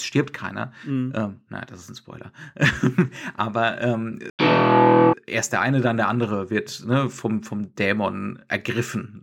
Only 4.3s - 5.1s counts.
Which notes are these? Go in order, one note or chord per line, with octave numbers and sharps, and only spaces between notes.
B2 E3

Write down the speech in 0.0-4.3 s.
stirbt keiner, mhm. ähm, naja, das ist ein Spoiler, aber ähm,